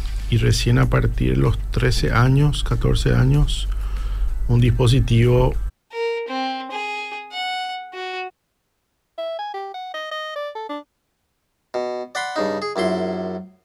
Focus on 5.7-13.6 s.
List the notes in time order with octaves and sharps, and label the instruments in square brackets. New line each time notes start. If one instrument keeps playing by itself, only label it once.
[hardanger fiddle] A#4
C4
G#4
F#5
F#4
[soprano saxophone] E5
G#5
G4
F#5
D#5
D#5
D5
A4
D4
[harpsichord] B2
D5 F#5 B5 C6
G2 C#3 D#4
G#4
A#1 F#2 E4 C6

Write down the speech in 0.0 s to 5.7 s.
y recién a partir de los 13 años, 14 años, un dispositivo